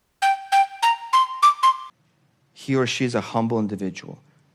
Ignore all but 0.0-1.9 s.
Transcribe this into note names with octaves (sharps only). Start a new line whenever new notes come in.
G5
G5
A#5
C6
D6
C6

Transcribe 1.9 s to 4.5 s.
He or she is a humble individual.